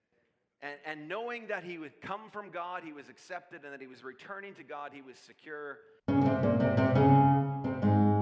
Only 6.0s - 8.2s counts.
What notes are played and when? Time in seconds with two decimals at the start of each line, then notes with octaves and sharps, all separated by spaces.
6.08 C#3 C#4
6.21 A#3
6.25 C3 C4
6.43 A#2 A#3
6.60 C3 C4
6.77 C3 C4
6.95 C#3 C#4
7.64 C3 C4
7.82 G#2 G#3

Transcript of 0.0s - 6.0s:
And, and knowing that he would come from God, he was accepted, and that he was returning to God, he was secure.